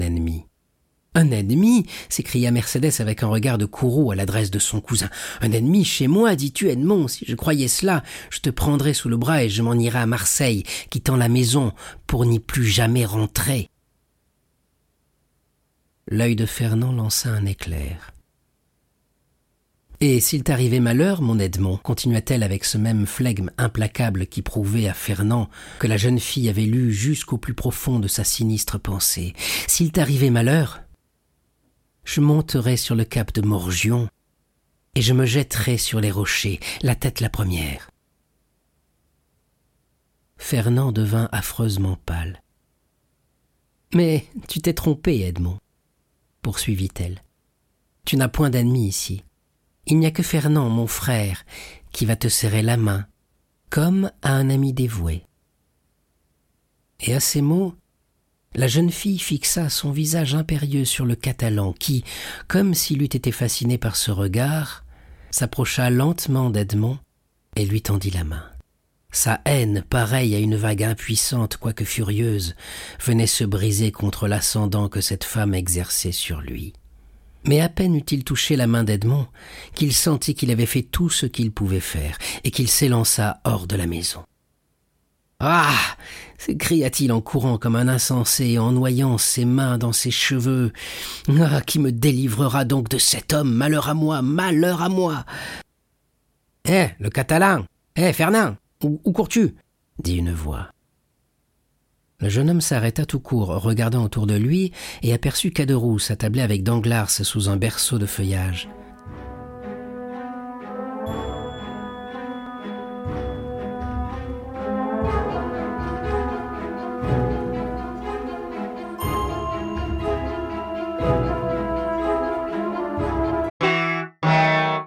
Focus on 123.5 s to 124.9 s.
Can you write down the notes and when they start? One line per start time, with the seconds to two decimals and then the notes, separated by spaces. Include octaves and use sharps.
123.61 E3 F#4
124.23 D#3 F#3 A3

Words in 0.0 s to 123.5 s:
ennemi. Un ennemi? s'écria Mercédès avec un regard de courroux à l'adresse de son cousin. Un ennemi chez moi, dis-tu, Edmond, si je croyais cela, je te prendrais sous le bras et je m'en irais à Marseille, quittant la maison, pour n'y plus jamais rentrer. L'œil de Fernand lança un éclair. Et s'il t'arrivait malheur, mon Edmond, continua-t-elle avec ce même flegme implacable qui prouvait à Fernand que la jeune fille avait lu jusqu'au plus profond de sa sinistre pensée, s'il t'arrivait malheur, je monterai sur le cap de Morgion et je me jetterai sur les rochers, la tête la première. Fernand devint affreusement pâle. Mais tu t'es trompé, Edmond, poursuivit-elle. Tu n'as point d'ennemi ici. Il n'y a que Fernand, mon frère, qui va te serrer la main, comme à un ami dévoué. Et à ces mots, la jeune fille fixa son visage impérieux sur le Catalan, qui, comme s'il eût été fasciné par ce regard, s'approcha lentement d'Edmond et lui tendit la main. Sa haine, pareille à une vague impuissante quoique furieuse, venait se briser contre l'ascendant que cette femme exerçait sur lui. Mais à peine eut-il touché la main d'Edmond qu'il sentit qu'il avait fait tout ce qu'il pouvait faire et qu'il s'élança hors de la maison. Ah s'écria-t-il en courant comme un insensé et en noyant ses mains dans ses cheveux. Ah qui me délivrera donc de cet homme Malheur à moi Malheur à moi Hé, le catalan Hé, Fernand Où, où cours-tu? dit une voix. Le jeune homme s'arrêta tout court, regardant autour de lui, et aperçut Caderousse attablé avec Danglars sous un berceau de feuillage.